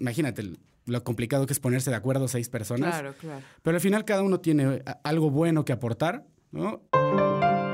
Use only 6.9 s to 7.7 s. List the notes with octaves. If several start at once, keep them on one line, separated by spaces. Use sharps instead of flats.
D3 C5
G3
D5
D3
F5
G3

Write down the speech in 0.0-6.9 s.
Imagínate lo complicado que es ponerse de acuerdo seis personas. Claro, claro. Pero al final cada uno tiene a- algo bueno que aportar, ¿no?